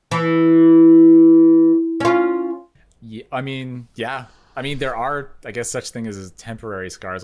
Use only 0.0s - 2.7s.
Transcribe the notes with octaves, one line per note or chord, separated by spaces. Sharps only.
E3
C#4 F4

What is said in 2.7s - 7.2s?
Yeah, I mean, yeah. I mean, there are, I guess, such things as temporary scars.